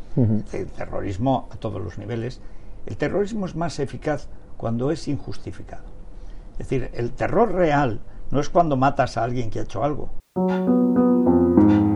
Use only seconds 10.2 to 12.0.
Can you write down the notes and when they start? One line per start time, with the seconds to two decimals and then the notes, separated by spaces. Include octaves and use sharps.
10.36 F#3
10.67 B3
10.96 B3
11.26 F2
11.57 G#2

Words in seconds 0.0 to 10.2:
el terrorismo a todos los niveles, el terrorismo es más eficaz cuando es injustificado. Es decir, el terror real no es cuando matas a alguien que ha hecho algo,